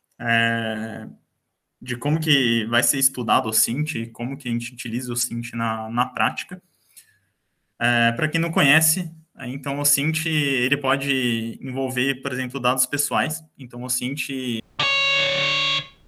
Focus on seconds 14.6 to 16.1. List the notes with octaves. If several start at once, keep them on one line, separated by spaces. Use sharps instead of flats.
D3 C#5